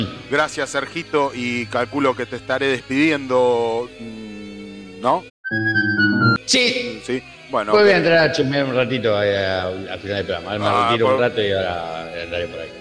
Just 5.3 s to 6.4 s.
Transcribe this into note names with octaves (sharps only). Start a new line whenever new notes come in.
G6
A2 G#6
G#6
G#2 G6
G#2 F#6
B2
A#2 F6